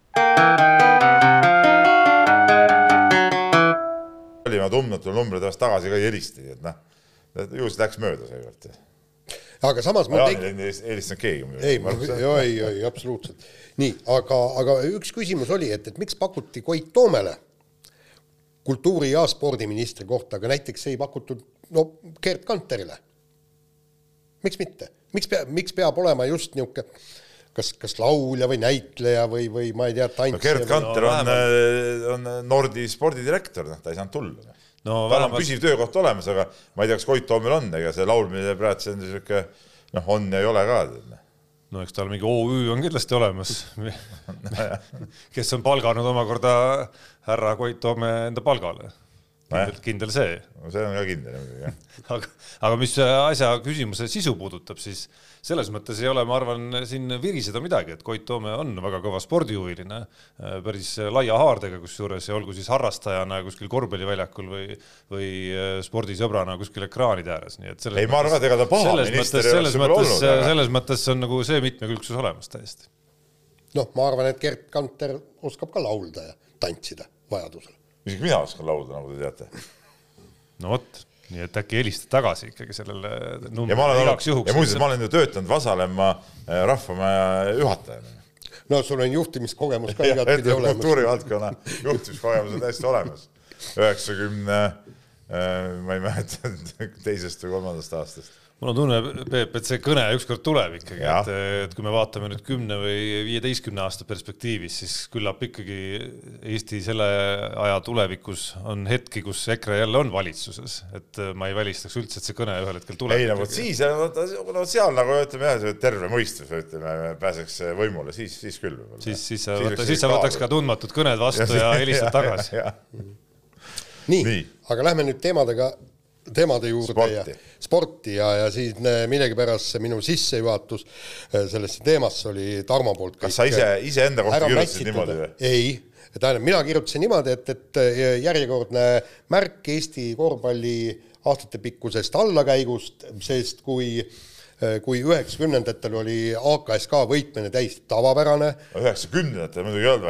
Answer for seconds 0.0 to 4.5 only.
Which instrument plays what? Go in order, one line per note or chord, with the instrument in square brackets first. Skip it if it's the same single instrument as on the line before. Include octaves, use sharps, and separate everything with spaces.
[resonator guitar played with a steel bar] A#3 [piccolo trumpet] G5
[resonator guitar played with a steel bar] E3
[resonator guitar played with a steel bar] D#3 [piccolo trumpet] G5
[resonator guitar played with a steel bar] B3
[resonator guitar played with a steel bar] C3 [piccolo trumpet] F#5
[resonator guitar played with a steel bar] C3
[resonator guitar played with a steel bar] F3 [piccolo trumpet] F5
[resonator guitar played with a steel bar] D#4
F#4
D4
[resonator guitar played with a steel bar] G#2 [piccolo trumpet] F#5
[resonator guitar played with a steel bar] G#3
[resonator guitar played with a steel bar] G2 [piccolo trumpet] F#5
[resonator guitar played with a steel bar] G2
F#3
F#3
E3